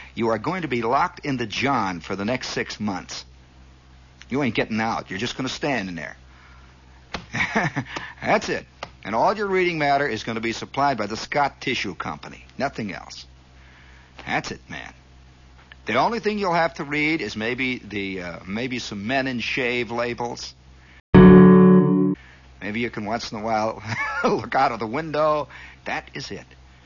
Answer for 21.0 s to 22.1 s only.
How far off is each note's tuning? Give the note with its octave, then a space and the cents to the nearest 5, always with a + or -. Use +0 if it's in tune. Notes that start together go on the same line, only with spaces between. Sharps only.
D3 -10 F#3 +0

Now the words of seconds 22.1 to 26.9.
Maybe you can once in a while look out of the window. That is it.